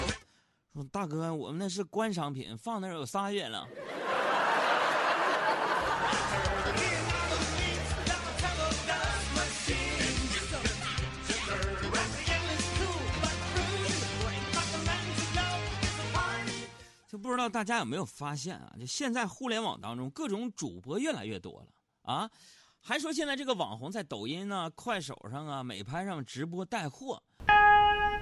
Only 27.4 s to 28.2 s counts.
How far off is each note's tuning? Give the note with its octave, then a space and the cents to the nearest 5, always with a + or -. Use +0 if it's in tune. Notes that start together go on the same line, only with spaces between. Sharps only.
G#4 +0 G#5 +0